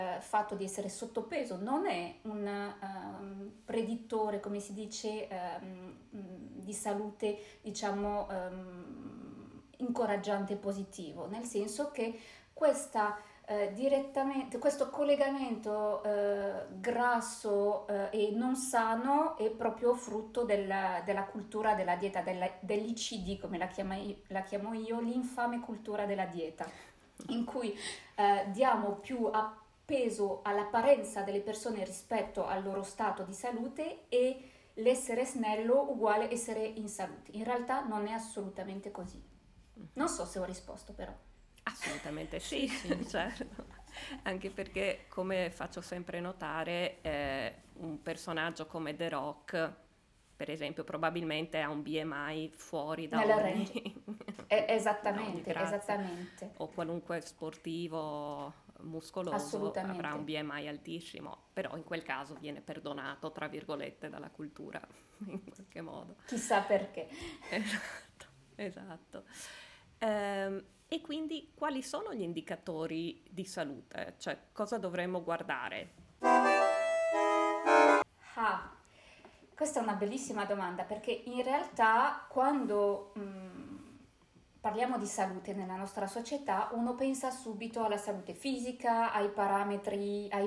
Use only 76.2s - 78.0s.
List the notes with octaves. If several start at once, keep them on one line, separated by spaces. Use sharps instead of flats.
B3 E4 G4 C5
G4 D5 A5
E5
E4 G#4 D#5
D4 D#4 F4 A4 G5 G#5
F4 G#4 B4 F5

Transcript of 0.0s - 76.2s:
fatto di essere sottopeso non è un um, predittore, come si dice, um, di salute, diciamo, um, incoraggiante e positivo, nel senso che questa, eh, direttamente, questo collegamento eh, grasso eh, e non sano è proprio frutto della, della cultura della dieta, della, dell'ICD, come la, chiama, la chiamo io, l'infame cultura della dieta in cui eh, diamo più peso all'apparenza delle persone rispetto al loro stato di salute e l'essere snello uguale essere in salute. In realtà non è assolutamente così. Non so se ho risposto però. Assolutamente sì, sì, certo. Anche perché, come faccio sempre notare, eh, un personaggio come The Rock per esempio, probabilmente ha un BMI fuori da Nella ogni... esattamente, esattamente. O qualunque sportivo muscoloso avrà un BMI altissimo, però in quel caso viene perdonato, tra virgolette, dalla cultura, in qualche modo. Chissà perché. Esatto, esatto. Ehm, e quindi quali sono gli indicatori di salute? Cioè, cosa dovremmo guardare?